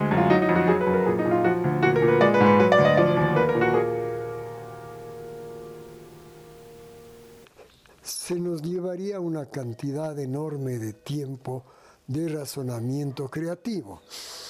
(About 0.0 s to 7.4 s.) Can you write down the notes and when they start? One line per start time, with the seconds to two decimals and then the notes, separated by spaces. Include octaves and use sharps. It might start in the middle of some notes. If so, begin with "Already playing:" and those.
Already playing: D2 G#3
0.11 F#2
0.17 F4
0.30 F#3 D#4
0.42 D#4
0.49 F2
0.55 F#4
0.68 F#3 G#4
0.81 B4
0.87 F#2
0.94 A#4
1.06 A#2 G#4
1.19 D#4
1.25 A#2
1.31 F4
1.44 F3 F#4
1.64 D2
1.83 A#2 F#4
1.96 A#4
2.02 A#2
2.08 B4
2.21 G#3 D5
2.34 B4
2.40 G#2
2.46 B4
2.59 F#3 B4
2.72 D5
2.78 D2
2.85 D#5
2.97 F3 D5
3.17 D#2
3.35 A#3 B4
3.49 A#4
3.55 A#2
3.61 F#4
3.74 A#3 G#4